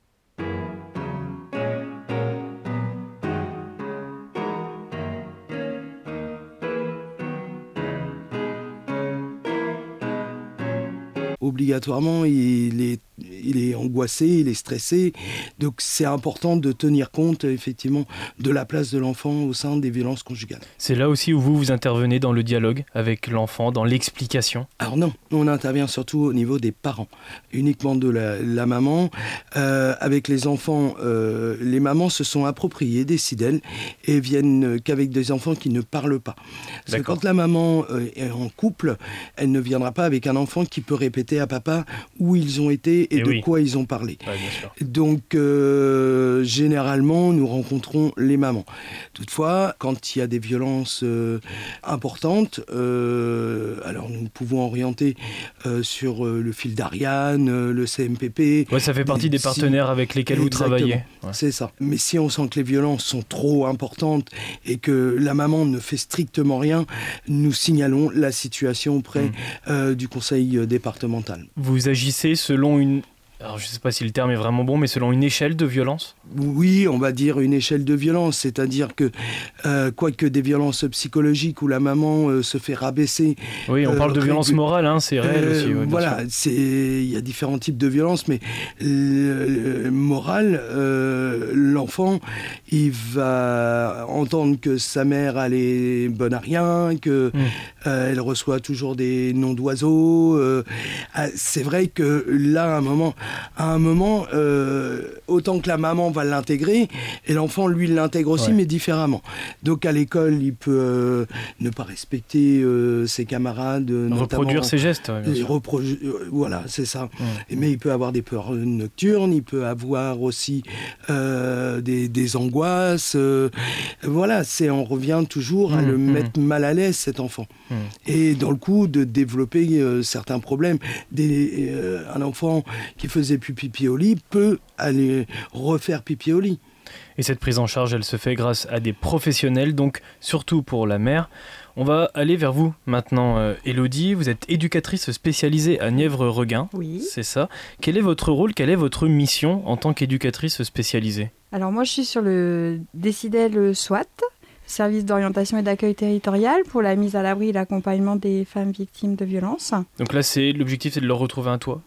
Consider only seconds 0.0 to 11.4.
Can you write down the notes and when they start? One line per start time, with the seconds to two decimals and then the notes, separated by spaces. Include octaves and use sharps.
0.38 F#2 E3 A#3 E4 G#4
0.95 E2 C#3 F#3
1.53 A#2 G#3 C#4
2.09 A#2 G#3 C#4 F#4 A#4
2.65 A#2 F#3 B3
3.23 F#2 D#3 G#3 D#4 F#4
3.79 C#2 C#3 G#3
4.35 E3 G#3 D#4 F#4 A#4
4.92 F#2 D#3 F#3 A#3
5.49 D#3 A#3 C#4
6.05 D#2 D#3 A#3 D#4
6.62 E3 A#3 E4 G#4 B4
7.19 D#3 F#3 B3
7.76 E2 C#3 E3 G#3 D#4
8.31 B2 G#3 D#4 G#4
8.88 C#3 G#3 C#4
9.45 E3 A#3 E4 A#4
10.01 B2 G#3 D#4
10.59 A#2 F#3 C#4
11.16 D#3 F#3 C#4 G#4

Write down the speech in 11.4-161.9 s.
Obligatoirement, il est, il est angoissé, il est stressé. Donc, c'est important de tenir compte, effectivement, de la place de l'enfant au sein des violences conjugales. C'est là aussi où vous, vous intervenez dans le dialogue avec l'enfant, dans l'explication. Alors non, on intervient surtout au niveau des parents, uniquement de la, la maman. Euh, avec les enfants, euh, les mamans se sont appropriées des sidèles et viennent qu'avec des enfants qui ne parlent pas. Parce que quand la maman euh, est en couple, elle ne viendra pas avec un enfant qui peut répéter à papa où ils ont été et, Eh de oui. quoi ils ont parlé. Ouais, bien sûr. Donc, euh, généralement, nous rencontrons les mamans. Toutefois, quand il y a des violences euh, importantes, euh, alors nous pouvons orienter sur le fil d'Ariane, le CMPP. Ouais, ça fait partie des partenaires avec lesquels vous travaillez. Ouais. C'est ça. Mais si on sent que les violences sont trop importantes et que la maman ne fait strictement rien, nous signalons la situation auprès Mm. du conseil départemental. Vous agissez selon une. Alors, je sais pas si le terme est vraiment bon, mais selon une échelle de violence Oui, on va dire une échelle de violence, c'est-à-dire que, euh, quoique des violences psychologiques où la maman euh, se fait rabaisser, Oui, on Euh, parle de violence morale, hein, c'est réel euh, aussi. ouais, voilà, il y a différents types de violences, mais le, le moral, euh, l'enfant, il va entendre que sa mère elle est bonne à rien, que Mm. Euh, elle reçoit toujours des noms d'oiseaux. euh, ah, c'est vrai que là, à un moment, à un moment, euh, autant que la maman va l'intégrer, et l'enfant lui l'intègre aussi, Ouais. mais différemment. Donc à l'école, il peut ne pas respecter ses camarades, Reproduire ses gestes, ouais, bien et sûr. reprodu- voilà, c'est ça. Mais il peut avoir des peurs nocturnes, il peut avoir aussi des, des angoisses. voilà, c'est on revient toujours à Mm, le mm. mettre mal à l'aise cet enfant. Mm. Et dans le coup de développer euh, certains problèmes. Des, euh, un enfant qui faisait plus pipi au lit peut aller refaire pipi au lit. Et cette prise en charge, elle se fait grâce à des professionnels, donc surtout pour la mère. On va aller vers vous maintenant, euh, Elodie. Vous êtes éducatrice spécialisée à Nièvre-Regain. Oui. C'est ça. Quel est votre rôle, quelle est votre mission en tant qu'éducatrice spécialisée? Alors moi je suis sur le Décidel SWAT, service d'orientation et d'accueil territorial pour la mise à l'abri et l'accompagnement des femmes victimes de violences. Donc là, c'est l'objectif, c'est de leur retrouver un toit?